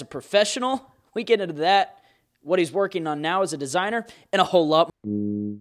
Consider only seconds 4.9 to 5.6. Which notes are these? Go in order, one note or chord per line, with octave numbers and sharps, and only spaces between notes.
G#2